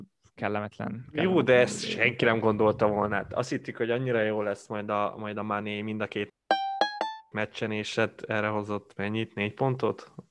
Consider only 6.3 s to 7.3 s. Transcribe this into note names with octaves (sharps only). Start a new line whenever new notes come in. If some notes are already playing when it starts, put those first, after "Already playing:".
G5
G#5
A5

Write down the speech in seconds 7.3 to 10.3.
meccsen, és hát erre hozott mennyit? Négy pontot?